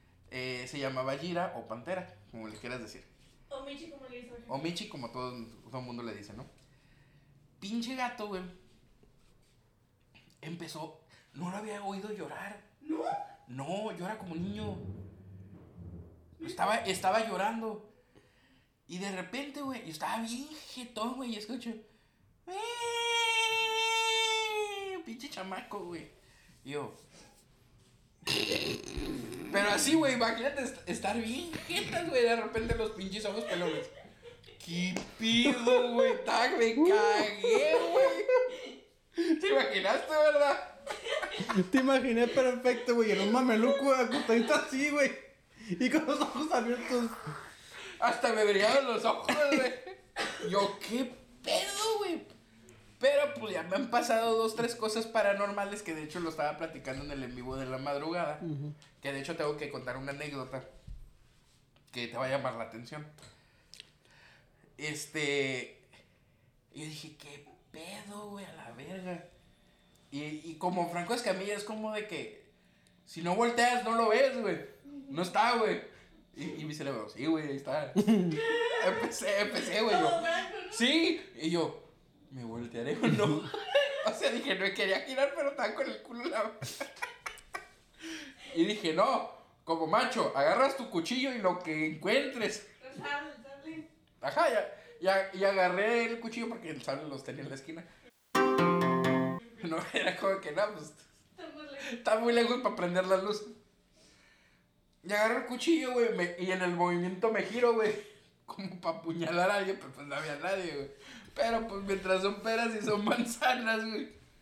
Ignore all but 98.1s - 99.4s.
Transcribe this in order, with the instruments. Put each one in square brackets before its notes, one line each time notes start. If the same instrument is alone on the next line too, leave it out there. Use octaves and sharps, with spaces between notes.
[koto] C4 G4
F3
C3
C3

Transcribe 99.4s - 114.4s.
No, era como que no, pues está muy lejos para prender la luz. Y agarro el cuchillo, güey, y en el movimiento me giro, güey. Como para apuñalar a alguien, pero pues no había nadie, güey. Pero pues mientras son peras y son manzanas, güey.